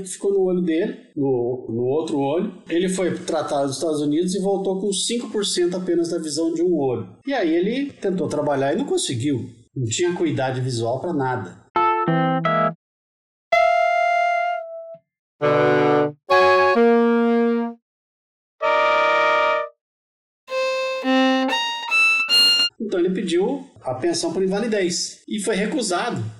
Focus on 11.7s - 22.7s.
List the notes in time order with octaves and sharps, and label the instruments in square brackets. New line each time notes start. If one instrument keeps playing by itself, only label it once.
[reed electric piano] F4 A5 E6 [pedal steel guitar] A4
[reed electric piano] E3 [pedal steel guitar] C4
[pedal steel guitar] G#3 A#3 E5
[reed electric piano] E5 [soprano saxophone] F5
[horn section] B2 D3
F#4 C#5 G#5
A#3
[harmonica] A#4 D5 D#5
[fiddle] C5
C4
A#5
E6
F6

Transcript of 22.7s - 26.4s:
Então ele pediu a pensão por invalidez e foi recusado,